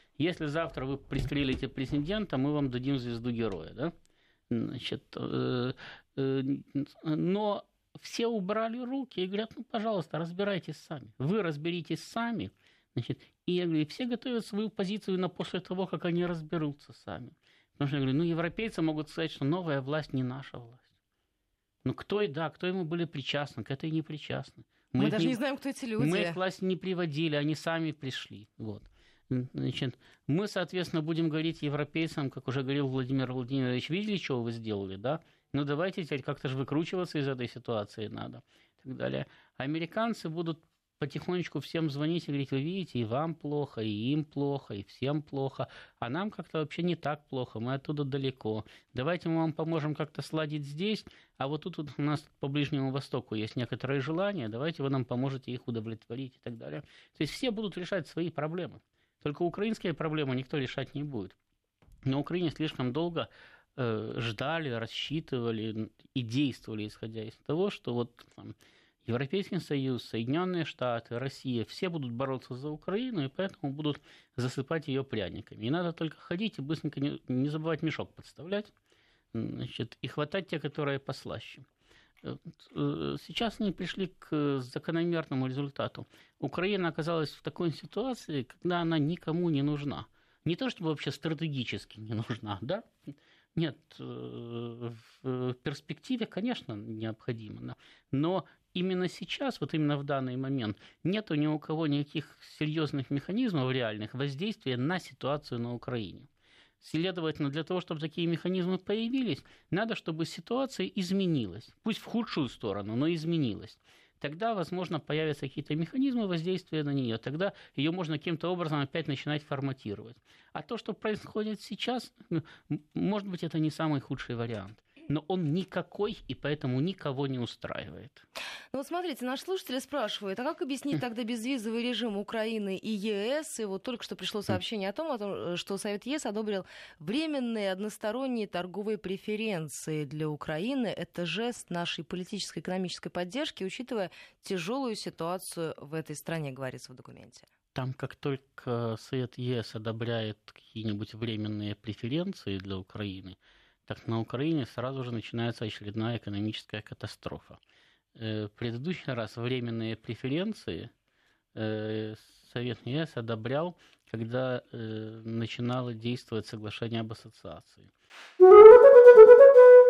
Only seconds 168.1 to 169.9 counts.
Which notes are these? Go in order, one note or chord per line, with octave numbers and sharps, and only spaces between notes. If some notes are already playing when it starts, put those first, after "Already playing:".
F#4
G#4
A4
B4
C#5
B4
B4
A4
B4
C#5
B4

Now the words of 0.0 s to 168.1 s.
если завтра вы пристрелите президента, мы вам дадим звезду героя. Да? Значит, э, э, но все убрали руки и говорят, ну, пожалуйста, разбирайтесь сами. Вы разберитесь сами. Значит, и я говорю, все готовят свою позицию на после того, как они разберутся сами. Потому что я говорю, ну, европейцы могут сказать, что новая власть не наша власть. Ну, кто и да, кто ему были причастны, к этой не причастны. Мы, мы даже не, не знаем, кто эти люди. Мы их к власти не приводили, они сами пришли. Вот. Значит, мы, соответственно, будем говорить европейцам, как уже говорил Владимир Владимирович, видели, что вы сделали, да? ну давайте теперь как-то же выкручиваться из этой ситуации надо. И так далее. Американцы будут потихонечку всем звонить и говорить, вы видите, и вам плохо, и им плохо, и всем плохо, а нам как-то вообще не так плохо, мы оттуда далеко. Давайте мы вам поможем как-то сладить здесь, а вот тут вот у нас по Ближнему Востоку есть некоторые желания, давайте вы нам поможете их удовлетворить и так далее. То есть все будут решать свои проблемы. Только украинские проблемы никто решать не будет. На Украине слишком долго Э, ждали, рассчитывали и действовали, исходя из того, что вот там, Европейский Союз, Соединенные Штаты, Россия, все будут бороться за Украину, и поэтому будут засыпать ее пряниками. И надо только ходить и быстренько не, не забывать мешок подставлять, значит, и хватать те, которые послаще. Э, сейчас они пришли к закономерному результату. Украина оказалась в такой ситуации, когда она никому не нужна. Не то, чтобы вообще стратегически не нужна, да? Нет, э, в перспективе, конечно, необходимо, но именно сейчас, вот именно в данный момент, нет ни у кого никаких серьезных механизмов реальных воздействия на ситуацию на Украине. Следовательно, для того, чтобы такие механизмы появились, надо, чтобы ситуация изменилась. Пусть в худшую сторону, но изменилась тогда, возможно, появятся какие-то механизмы воздействия на нее, тогда ее можно каким-то образом опять начинать форматировать. А то, что происходит сейчас, может быть, это не самый худший вариант но он никакой и поэтому никого не устраивает. Ну вот смотрите, наши слушатели спрашивают, а как объяснить тогда безвизовый режим Украины и ЕС? И вот только что пришло сообщение о том, о том что Совет ЕС одобрил временные односторонние торговые преференции для Украины. Это жест нашей политической экономической поддержки, учитывая тяжелую ситуацию в этой стране, говорится в документе. Там, как только Совет ЕС одобряет какие-нибудь временные преференции для Украины, так на Украине сразу же начинается очередная экономическая катастрофа. Э, предыдущий раз временные преференции э, Совет ЕС одобрял, когда э, начинало действовать соглашение об ассоциации.